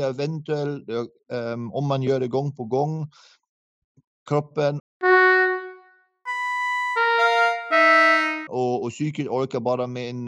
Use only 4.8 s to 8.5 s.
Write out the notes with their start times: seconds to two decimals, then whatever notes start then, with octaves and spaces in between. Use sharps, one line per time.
5.03 F#4
6.27 B5
6.97 A#4
7.19 F5
7.72 D#4 E5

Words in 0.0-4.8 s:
jag eventuellt, um, om man gör det gång på gång, kroppen